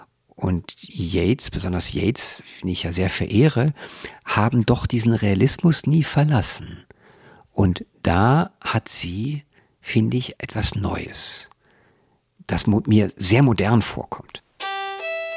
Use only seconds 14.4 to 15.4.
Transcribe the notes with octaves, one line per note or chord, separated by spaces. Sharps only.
G4
E5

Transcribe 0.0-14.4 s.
und Yates, besonders Yates, den ich ja sehr verehre, haben doch diesen Realismus nie verlassen. Und da hat sie, finde ich, etwas Neues das mir sehr modern vorkommt.